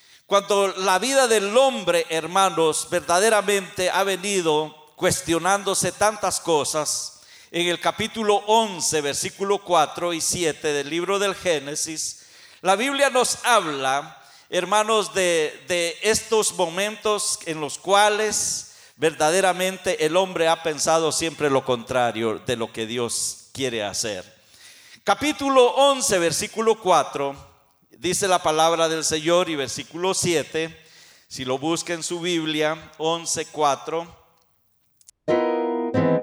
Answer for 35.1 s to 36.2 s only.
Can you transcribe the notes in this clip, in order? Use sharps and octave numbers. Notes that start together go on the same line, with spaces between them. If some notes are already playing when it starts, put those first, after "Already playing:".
B3 E4 F4 A#4 D#5
D#3 E3 G#3 B3 C4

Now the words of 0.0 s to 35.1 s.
cuando la vida del hombre, hermanos, verdaderamente ha venido cuestionándose tantas cosas. En el capítulo 11, versículo 4 y 7 del libro del Génesis, la Biblia nos habla, hermanos, de, de estos momentos en los cuales verdaderamente el hombre ha pensado siempre lo contrario de lo que Dios quiere hacer. Capítulo 11, versículo 4, dice la palabra del Señor y versículo 7, si lo busca en su Biblia, 11, 4,